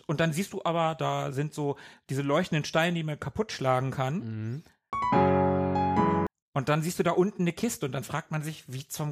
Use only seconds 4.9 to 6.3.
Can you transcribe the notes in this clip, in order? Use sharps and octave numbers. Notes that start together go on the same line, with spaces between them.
C#6
B5
F#2 C#3 F#3 G#5
G#5
F#2 E3 G#3 B5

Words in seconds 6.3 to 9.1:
Und dann siehst du da unten eine Kiste und dann fragt man sich, wie zum